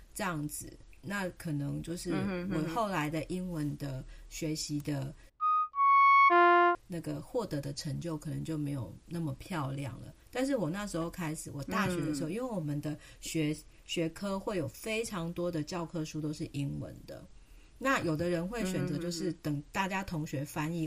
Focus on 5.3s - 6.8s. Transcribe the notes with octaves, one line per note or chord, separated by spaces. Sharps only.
D#6
C#6
F4